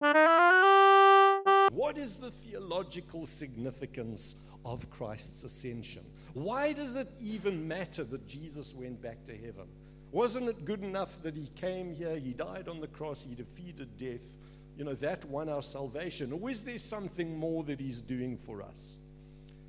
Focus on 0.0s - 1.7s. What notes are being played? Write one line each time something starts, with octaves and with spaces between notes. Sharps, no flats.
D4
D#4
E4
F4
F#4
G4
G4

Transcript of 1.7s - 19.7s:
What is the theological significance of Christ's ascension? Why does it even matter that Jesus went back to heaven? Wasn't it good enough that he came here, he died on the cross, he defeated death? You know, that won our salvation. Or is there something more that he's doing for us?